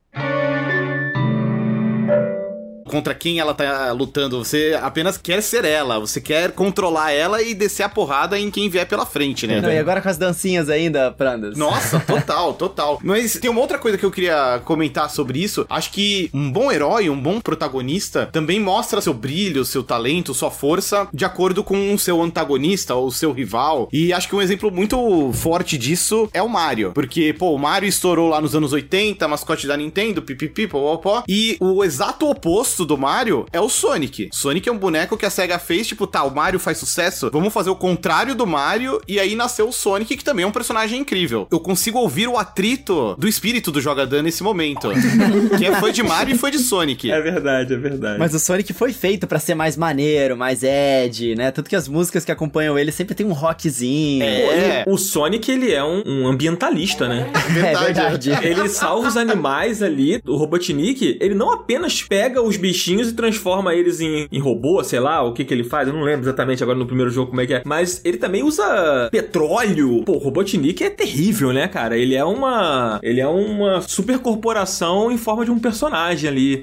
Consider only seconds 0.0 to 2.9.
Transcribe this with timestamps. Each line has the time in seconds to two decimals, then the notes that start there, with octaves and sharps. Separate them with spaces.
0.16 C#3 C#4 D4 A#4
0.69 F#4 A6
1.15 A2 C3 D#3 E3 F#3 G3 B5
2.08 B4 C5 D5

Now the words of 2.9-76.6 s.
contra quem ela tá lutando, você apenas quer ser ela, você quer controlar ela e descer a porrada em quem vier pela frente, né? Não, e agora com as dancinhas ainda, Prandas? Nossa, total, total. Mas tem uma outra coisa que eu queria comentar sobre isso. Acho que um bom herói, um bom protagonista, também mostra seu brilho, seu talento, sua força, de acordo com o seu antagonista ou seu rival. E acho que um exemplo muito forte disso é o Mario. Porque, pô, o Mario estourou lá nos anos 80, mascote da Nintendo, pipipi, popopó. E o exato oposto do Mario é o Sonic. Sonic é um boneco que a SEGA fez, tipo, tá, o Mario faz sucesso, vamos fazer o contrário do Mario. E aí nasceu o Sonic, que também é um personagem incrível. Eu consigo ouvir o atrito do espírito do jogador nesse momento. que é foi de Mario e foi de Sonic. É verdade, é verdade. Mas o Sonic foi feito pra ser mais maneiro, mais edgy, né? Tanto que as músicas que acompanham ele sempre tem um rockzinho. É. O Sonic, ele é um, um ambientalista, né? É verdade. Ele salva os animais ali. O Robotnik, ele não apenas pega os bichinhos e transforma eles em, em robô, sei lá, o que que ele faz. Eu não lembro exatamente agora no primeiro jogo como é que é. Mas ele também usa petróleo. Pô, o Robotnik é terrível, né, cara? Ele é uma. Ele é uma super corporação em forma de um personagem ali.